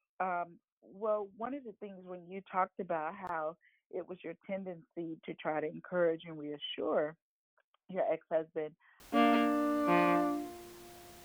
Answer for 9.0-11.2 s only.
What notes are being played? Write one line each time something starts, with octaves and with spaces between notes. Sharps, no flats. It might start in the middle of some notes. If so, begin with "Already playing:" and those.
A#3 D4
F3